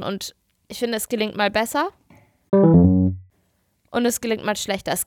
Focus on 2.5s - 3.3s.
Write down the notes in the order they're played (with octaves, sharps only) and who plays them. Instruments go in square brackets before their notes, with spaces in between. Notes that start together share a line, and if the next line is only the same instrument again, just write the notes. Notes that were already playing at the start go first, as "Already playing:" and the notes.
[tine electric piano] G3
E3
F2
F#2